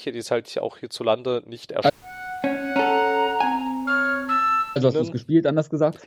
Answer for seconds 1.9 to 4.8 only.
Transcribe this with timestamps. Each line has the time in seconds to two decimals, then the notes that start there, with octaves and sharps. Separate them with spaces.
2.05 F#5
2.44 C#4 F#5
2.76 C#4 A4 A#5
3.40 C4 G#5
3.87 C#5 F6
4.29 A5 E6